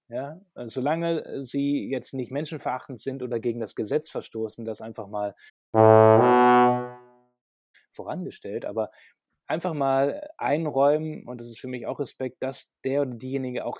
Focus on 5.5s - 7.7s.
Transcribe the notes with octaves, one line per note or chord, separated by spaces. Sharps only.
A2
B2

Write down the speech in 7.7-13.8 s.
vorangestellt, aber einfach mal einräumen, und das ist für mich auch Respekt, dass der oder diejenige auch